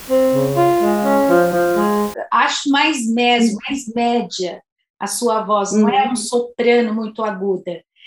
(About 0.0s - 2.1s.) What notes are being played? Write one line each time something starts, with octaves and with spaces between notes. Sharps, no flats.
C4
C#3
F4
G#3
C#4
F3
F3
G#3